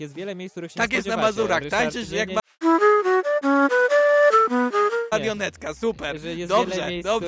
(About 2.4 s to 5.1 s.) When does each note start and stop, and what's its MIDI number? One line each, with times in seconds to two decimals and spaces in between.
2.62 2.79 64
2.80 3.04 68
3.04 3.20 66
3.24 3.37 74
3.43 3.66 61
3.70 3.86 71
3.90 4.29 74
4.32 4.49 69
4.49 4.70 59
4.72 4.90 68
4.91 5.02 70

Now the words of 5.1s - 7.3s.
marionetka, super. Że jest dobrze, wiele miejsc, dobrze.